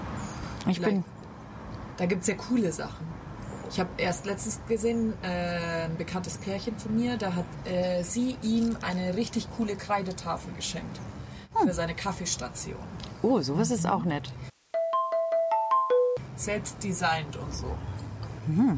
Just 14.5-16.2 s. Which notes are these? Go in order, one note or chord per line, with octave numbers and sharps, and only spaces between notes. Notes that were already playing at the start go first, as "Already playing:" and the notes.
E5
C6
E5
E5
A5
C6
B4